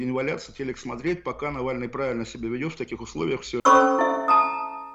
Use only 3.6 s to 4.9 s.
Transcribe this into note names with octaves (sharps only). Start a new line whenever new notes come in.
C#4 A4 C5 B5 C#6 E6
E4 E5
A5 A#5 D#6